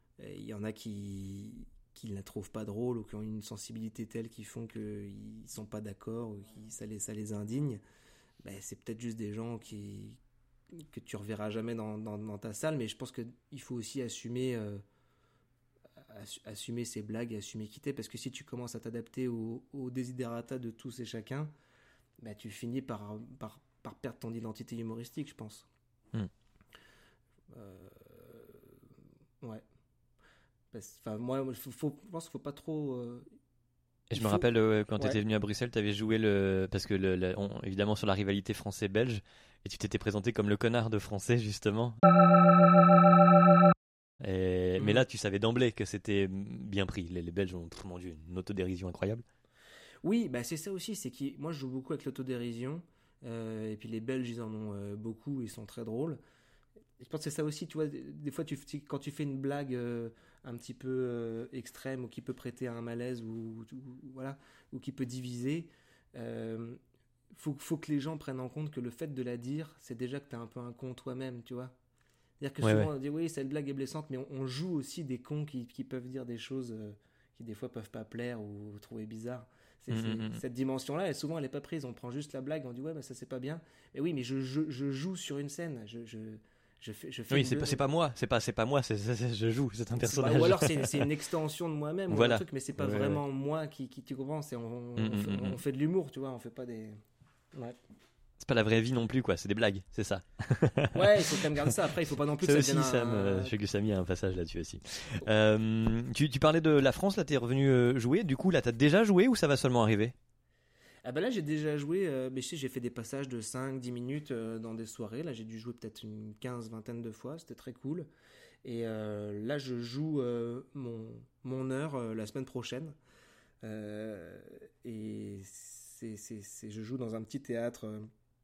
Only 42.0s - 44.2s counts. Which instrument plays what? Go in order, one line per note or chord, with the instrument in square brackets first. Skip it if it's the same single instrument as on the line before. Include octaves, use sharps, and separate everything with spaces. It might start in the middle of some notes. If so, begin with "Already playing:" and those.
[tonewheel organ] F3 D5 G5 E6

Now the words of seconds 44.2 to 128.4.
Et mais Mhm. là, tu savais d'emblée que c'était bien pris. Les, les Belges ont pff, mon dieu une autodérision incroyable. Oui, bah c'est ça aussi, c'est que moi je joue beaucoup avec l'autodérision, euh, et puis les Belges ils en ont beaucoup, ils sont très drôles. Je pense que c'est ça aussi, tu vois, des fois tu, tu- quand tu fais une blague euh, un petit peu euh, extrême ou qui peut prêter à un malaise ou, ou- voilà, ou qui peut diviser, euh, faut, faut que les gens prennent en compte que le fait de la dire, c'est déjà que t'es un peu un con toi-même, tu vois. C'est-à-dire que Ouais, souvent ouais. on dit oui, cette blague est blessante, mais on, on joue aussi des cons qui, qui peuvent dire des choses qui des fois peuvent pas plaire ou trouver bizarre. Mhm, c'est- mhm. Cette dimension-là, elle, souvent, elle est pas prise. On prend juste la blague, on dit ouais, mais ça c'est pas bien. Mais oui, mais je, je, je joue sur une scène. Je, je, je fais, je fais Oui, c'est pas pas moi, c'est pas c'est pas moi, c'est- je joue, c'est un pas- personnage. ou alors c'est, une extension de moi-même, ou Voilà. un truc, mais c'est pas Ouais, vraiment moi qui, qui tu comprends. C'est on, on, fait, mhm. on fait de l'humour, tu vois. On fait pas des. Ouais. C'est pas la vraie vie non plus quoi, c'est des blagues, c'est ça. Ouais, il faut quand même garder ça. Après, il faut pas non plus que Ça aussi, Sam, euh, je sais que Samy a un passage là-dessus aussi. Euh, tu, tu parlais de la France, là t'es revenu euh, jouer, du coup là t'as déjà joué ou ça va seulement arriver? Ah bah là j'ai déjà joué, euh, mais je sais j'ai fait des passages de 5-10 minutes euh, dans des soirées, là j'ai dû jouer peut-être une 15 vingtaine de fois, c'était très cool. Et euh, là je joue euh, mon, mon heure la semaine prochaine. Et c'est, c'est, c'est, je joue dans un petit théâtre